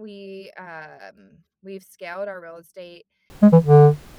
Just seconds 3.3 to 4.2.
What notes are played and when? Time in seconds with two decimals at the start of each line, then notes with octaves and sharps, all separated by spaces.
3.42 G#3
3.52 E3
3.64 D3